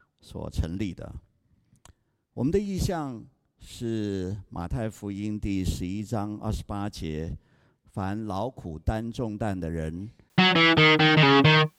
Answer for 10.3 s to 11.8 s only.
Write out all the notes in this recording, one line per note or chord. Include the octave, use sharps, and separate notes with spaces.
F#3
E3
D#3
D#3
D#3
C#3
D#3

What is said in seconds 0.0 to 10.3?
所成立的，我们的意向是马太福音第十一章二十八节：凡劳苦担重担的人，